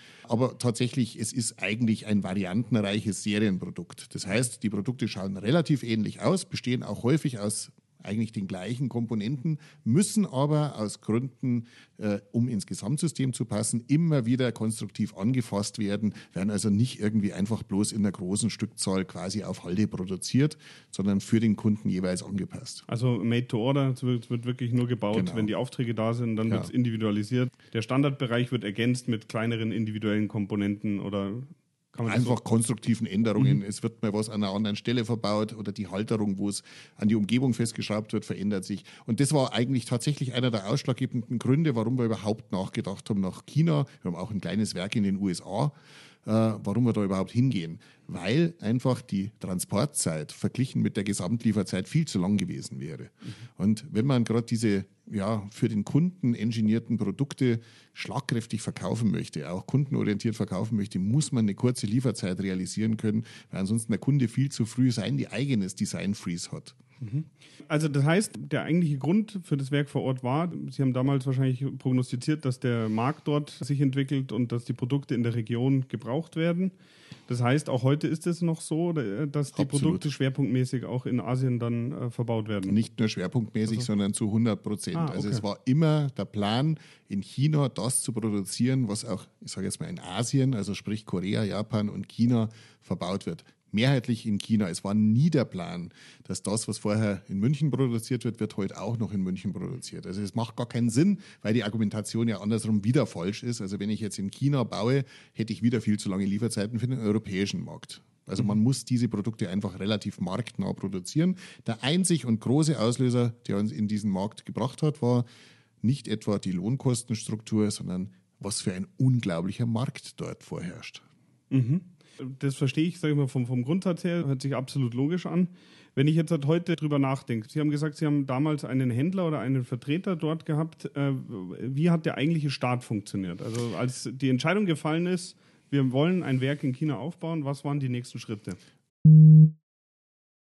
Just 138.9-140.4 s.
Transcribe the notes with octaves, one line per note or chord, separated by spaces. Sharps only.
D#3